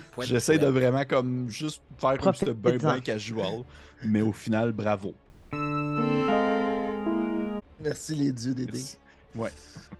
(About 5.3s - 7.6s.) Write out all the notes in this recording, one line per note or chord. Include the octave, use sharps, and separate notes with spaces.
D3 E6
A#3 C4 A4
G#3 A#4 D#5 F5
A#3 E4